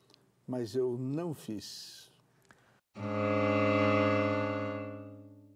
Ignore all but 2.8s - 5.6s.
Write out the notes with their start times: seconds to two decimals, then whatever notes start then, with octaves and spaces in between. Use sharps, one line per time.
3.00 G#2 C#4 D4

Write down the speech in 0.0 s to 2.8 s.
mas eu não fiz?